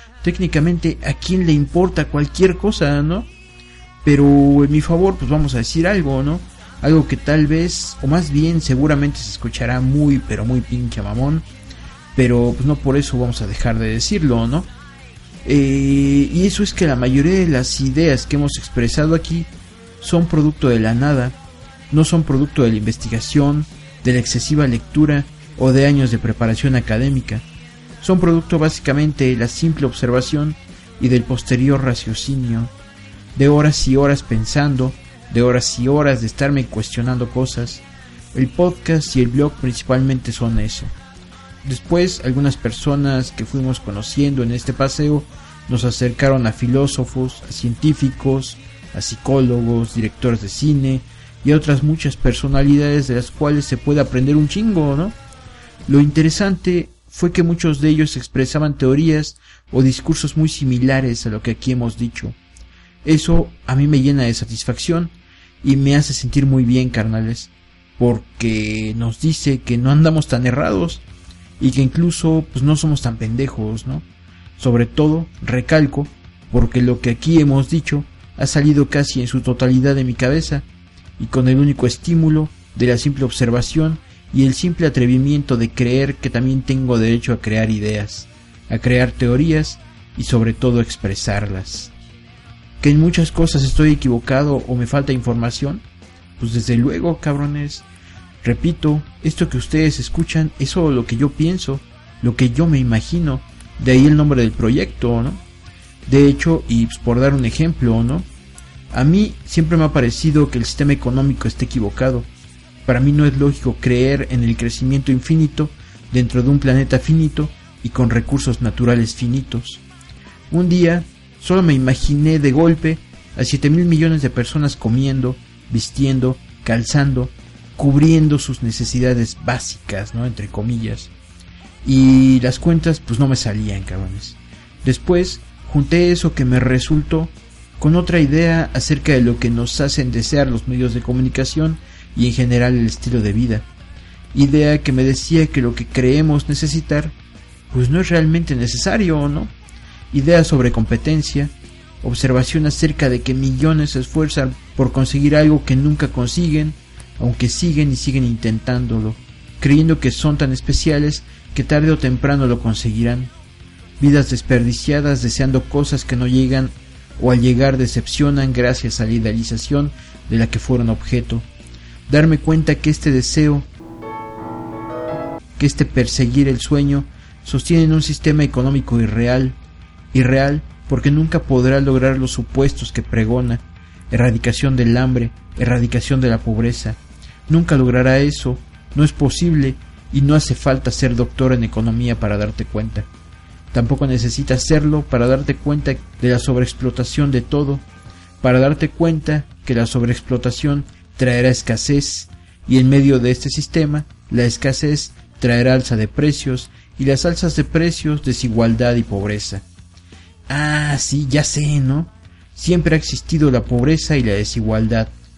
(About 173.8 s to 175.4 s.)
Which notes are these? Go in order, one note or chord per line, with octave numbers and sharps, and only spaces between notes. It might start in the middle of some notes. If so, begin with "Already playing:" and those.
Already playing: B1 A2 E3
A4 C#5
B1 A2 E3
A4 C#5
B4 D#5
D#2 C#3 E3 E5 G#5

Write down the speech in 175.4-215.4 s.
que este perseguir el sueño, sostienen un sistema económico irreal, irreal porque nunca podrá lograr los supuestos que pregona, erradicación del hambre, erradicación de la pobreza. Nunca logrará eso no es posible y no hace falta ser doctor en economía para darte cuenta. Tampoco necesitas serlo para darte cuenta de la sobreexplotación de todo, para darte cuenta que la sobreexplotación traerá escasez y en medio de este sistema la escasez traerá alza de precios y las alzas de precios desigualdad y pobreza. Ah, sí, ya sé, ¿no? Siempre ha existido la pobreza y la desigualdad.